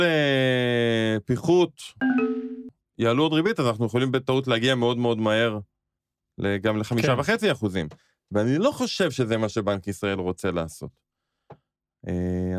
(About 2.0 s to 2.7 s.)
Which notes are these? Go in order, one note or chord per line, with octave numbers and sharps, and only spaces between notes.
C4
B3
A4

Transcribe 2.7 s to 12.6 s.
יעלו עוד ריבית, אז אנחנו יכולים בטעות להגיע מאוד מאוד מהר גם לחמישה כן. וחצי אחוזים. ואני לא חושב שזה מה שבנק ישראל רוצה לעשות. אה,